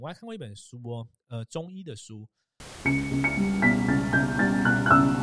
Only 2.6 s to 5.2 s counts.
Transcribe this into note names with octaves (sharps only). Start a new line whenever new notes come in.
C#2 C#7
C#2
C#7
G3
B2 B6
C#2 A6
C#2 G6
G3 A6
B2 F#6
F#6
C#2 E6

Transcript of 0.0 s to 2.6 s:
我还看过一本书哦，呃，中医的书